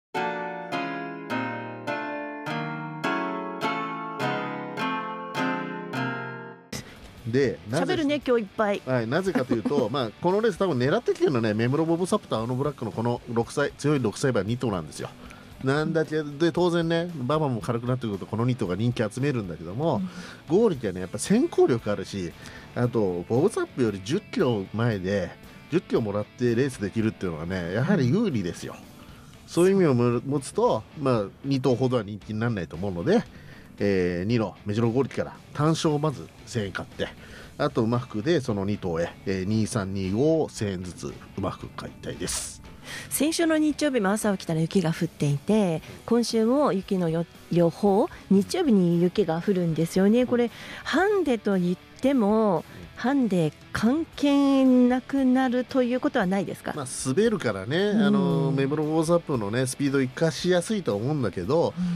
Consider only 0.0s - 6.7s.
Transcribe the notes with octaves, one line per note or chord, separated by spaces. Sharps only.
F3 A#3 D4 F#4 A4
E3 G#3 C#4 F4
A#2 G3 C4 D#4
A3 D4 F4
D#3 F#3 A#3
F#3 A3 C#4 E4 G#4
E3 A3 C#4 F4 A4
C#3 F3 G#3 B3 D#4
F3 A3 C4
D3 F3 G#3 C4
C3 F3 A#3